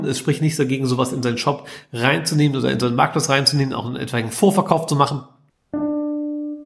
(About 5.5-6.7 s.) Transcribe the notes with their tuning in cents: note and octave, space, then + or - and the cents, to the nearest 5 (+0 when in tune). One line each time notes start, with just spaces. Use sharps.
D4 +20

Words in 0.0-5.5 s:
Es spricht nichts dagegen, sowas in seinen Shop reinzunehmen oder in seinen Marktplatz reinzunehmen, auch einen etwaigen Vorverkauf zu machen.